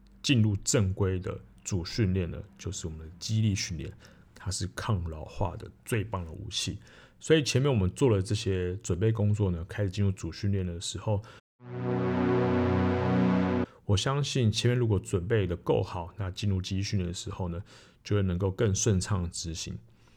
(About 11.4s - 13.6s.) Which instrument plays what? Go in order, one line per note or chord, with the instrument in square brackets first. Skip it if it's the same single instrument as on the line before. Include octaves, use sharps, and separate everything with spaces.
[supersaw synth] F#2 B2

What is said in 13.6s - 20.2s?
我相信前面如果准备的够好，那进入肌力训练的时候呢，就会能够更顺畅执行。